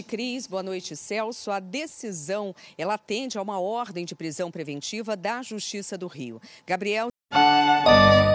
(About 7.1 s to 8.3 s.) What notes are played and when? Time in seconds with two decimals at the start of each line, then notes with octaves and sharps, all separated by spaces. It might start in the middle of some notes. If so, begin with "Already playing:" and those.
7.33 D3 F#5 A5
7.86 G1 B3 D5 D#5